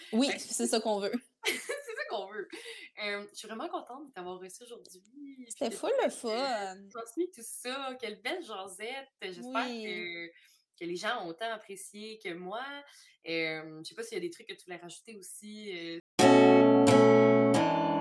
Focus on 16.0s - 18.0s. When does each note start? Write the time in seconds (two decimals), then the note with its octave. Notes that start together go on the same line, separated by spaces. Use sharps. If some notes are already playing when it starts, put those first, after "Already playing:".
16.19 B2 A3 C#4 F#4
16.87 B2 A3 C#4
17.54 F#2 E3 G#3 D4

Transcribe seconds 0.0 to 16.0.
Oui, c'est ça qu'on veut. c'est ça qu'on veut. Euh, je suis vraiment contente de t'avoir reçu aujourd'hui. C'était full le fun. transmis tout ça. Quelle belle jasette. J'espère Oui. que, que les gens ont autant apprécié que moi. Euh, je sais pas s'il y a des trucs que tu voulais rajouter aussi euh,